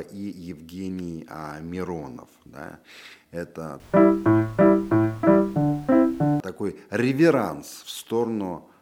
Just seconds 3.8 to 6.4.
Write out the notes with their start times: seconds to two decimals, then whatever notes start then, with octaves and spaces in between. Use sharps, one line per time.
3.94 G3 E4
4.26 A2
4.59 G3 E4
4.91 A2
5.23 G3 E4
5.56 D3
5.89 C4 E4
6.20 D3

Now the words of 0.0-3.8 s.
и Евгений а, Миронов. Да. Это